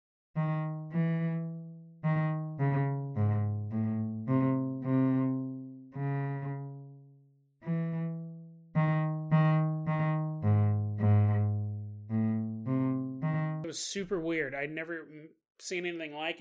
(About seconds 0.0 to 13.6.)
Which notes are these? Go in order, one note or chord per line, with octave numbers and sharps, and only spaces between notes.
D#3
E3
D#3
C#3
G#2
A2
C3
C3
C#3
E3
D#3
D#3
D#3
G#2
G#2
A2
C3
D#3